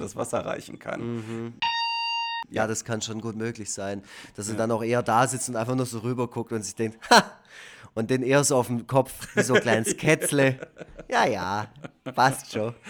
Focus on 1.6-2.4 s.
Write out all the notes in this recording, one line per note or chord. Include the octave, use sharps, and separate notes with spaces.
A#5